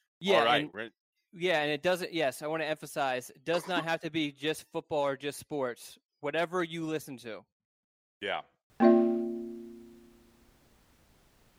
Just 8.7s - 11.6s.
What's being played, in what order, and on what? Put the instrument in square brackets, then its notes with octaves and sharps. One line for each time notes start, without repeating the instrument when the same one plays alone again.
[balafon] A#3 C4 F4 D5 E5